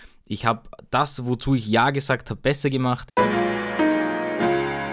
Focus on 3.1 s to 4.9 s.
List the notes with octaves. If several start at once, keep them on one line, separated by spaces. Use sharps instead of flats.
B1 A#2 G#3 B4
F4
D#4
C#2 C#3 G#3 F4